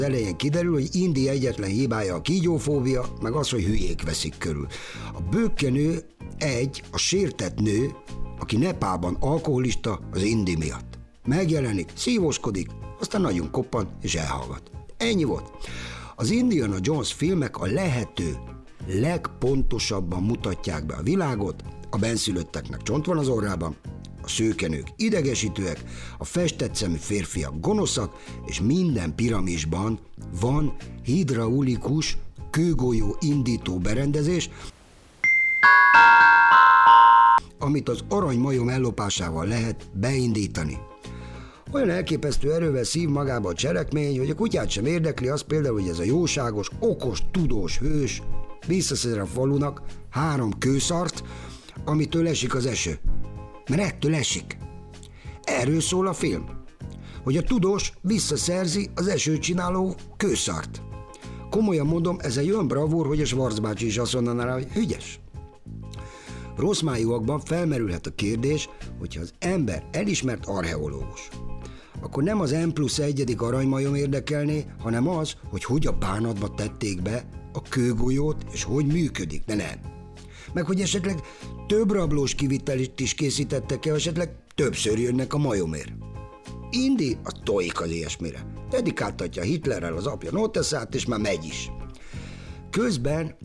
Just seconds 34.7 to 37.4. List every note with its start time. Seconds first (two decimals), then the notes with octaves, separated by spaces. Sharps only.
35.24 C7
35.63 B5 C#6 F#6 G#6
35.94 A#5 F6 G6 E7
36.21 G6
36.51 C6 E6 F#6
36.86 A#5 C6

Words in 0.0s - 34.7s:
elején kiderül, hogy Indi egyetlen hibája a kígyófóbia, meg az, hogy hülyék veszik körül. A bőkkenő egy, a sértett nő, aki Nepálban alkoholista az Indi miatt. Megjelenik, szívoskodik, aztán nagyon koppan és elhallgat. Ennyi volt. Az Indiana Jones filmek a lehető legpontosabban mutatják be a világot, a benszülötteknek csont van az orrában, a szőkenők idegesítőek, a festett szemű férfiak gonoszak, és minden piramisban van hidraulikus kőgolyó indító berendezés,